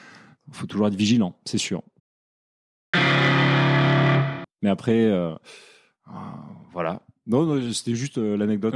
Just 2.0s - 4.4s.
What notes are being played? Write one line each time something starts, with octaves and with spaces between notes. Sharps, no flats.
C#3 F3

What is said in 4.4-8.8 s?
Mais après, euh, voilà. Non, non, c'était juste l'anecdote.